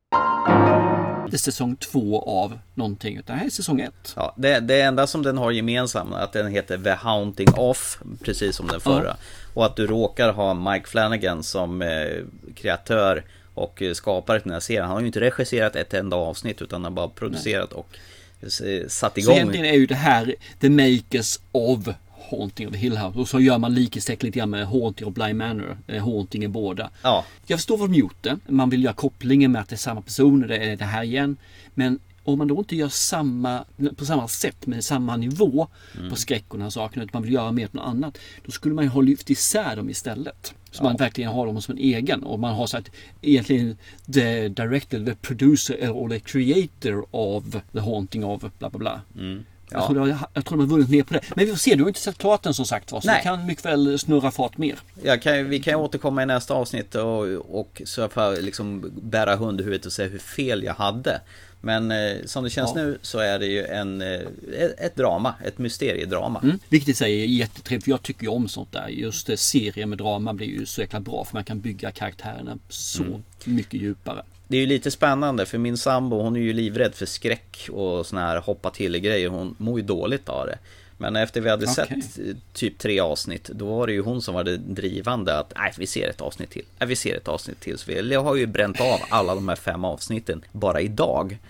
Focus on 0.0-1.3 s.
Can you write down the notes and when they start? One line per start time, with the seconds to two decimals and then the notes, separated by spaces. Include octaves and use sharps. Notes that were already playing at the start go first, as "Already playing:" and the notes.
0.12 A#5 C6 F6
0.45 G#2 D#3 F3 C#4 F4 F6
0.65 G#1 D#5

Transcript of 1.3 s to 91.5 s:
inte säsong två av någonting utan det här är säsong ett. Ja, det, det enda som den har gemensamt är att den heter The Haunting Off, precis som den förra. Och att du råkar ha Mike Flanagan som eh, kreatör och eh, skapare till den här serien. Han har ju inte regisserat ett enda avsnitt utan han har bara producerat och eh, satt Så igång. egentligen är ju det här the makers of Haunting of Hill House. Och så gör man likhetstecken lite grann med Haunting of Bly Manor. Eh, Haunting är båda. Ja, Jag förstår vad de gjort det. Man vill göra kopplingen med att det är samma personer, det är det här igen. Men om man då inte gör samma, på samma sätt med samma nivå på skräck och den här saken, utan man vill göra mer på något annat. Då skulle man ju ha lyft isär dem istället. Så man verkligen har dem som en egen. Och man har sagt egentligen the director, the producer or the creator of the haunting of bla bla bla. Jag, Ja. tror de, har- jag tror de har vunnit mer på det. Men vi får se, du har inte sett klart den som sagt var. Så Nej. det kan mycket väl snurra fart mer. jag kan, vi kan återkomma i nästa avsnitt och, och så får liksom bära hund i huvudet och säga hur fel jag hade. Men eh, som det känns Ja. nu så är det ju en, eh, ett, drama, ett mysteriedrama. Mm. Vilket i sig är jättetrevligt för jag tycker ju om sånt där. Just det, serier med drama blir ju så jäkla bra för man kan bygga karaktärerna så Mm. mycket djupare. Det är ju lite spännande för min sambo hon är ju livrädd för skräck och såna här hoppa till grejer. Hon mår ju dåligt av det. Men efter vi hade Okej. sett eh, typ tre avsnitt då var det ju hon som var det drivande att nej vi ser ett avsnitt till. Nej vi ser ett avsnitt till. Så vi, har ju bränt av alla de här fem avsnitten bara idag.